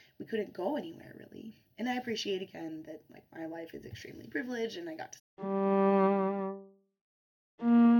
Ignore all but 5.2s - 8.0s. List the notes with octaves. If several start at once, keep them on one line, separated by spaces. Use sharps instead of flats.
G3
A#3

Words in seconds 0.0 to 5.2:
we couldn't go anywhere really. And I appreciate again that like my life is extremely privileged and I got to